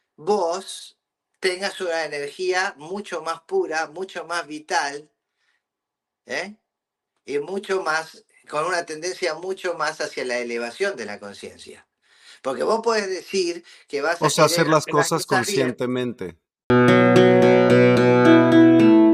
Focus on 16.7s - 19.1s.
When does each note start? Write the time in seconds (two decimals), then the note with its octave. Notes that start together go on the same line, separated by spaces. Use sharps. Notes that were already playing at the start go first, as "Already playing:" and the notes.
Already playing: B2
16.88 F#3
17.16 F#3
17.42 B2
17.70 B2
17.97 B2
18.25 E4
18.52 E4
18.79 A3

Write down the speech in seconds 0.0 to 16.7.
vos tengas una energía mucho más pura, mucho más vital, ¿eh? y mucho más, con una tendencia mucho más hacia la elevación de la conciencia. Porque vos podés decir que vas a... O sea, hacer las cosas conscientemente.